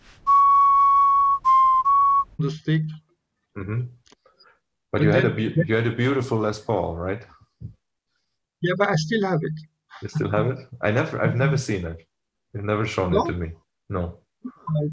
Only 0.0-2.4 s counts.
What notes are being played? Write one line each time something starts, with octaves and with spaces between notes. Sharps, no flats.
C#6
C6
C#6